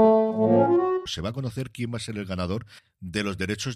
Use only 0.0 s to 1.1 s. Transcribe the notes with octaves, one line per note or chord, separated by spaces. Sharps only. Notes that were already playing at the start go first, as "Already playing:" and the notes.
Already playing: A3
F#3
A2 F3 A3
A#3
C#4
F4
F#4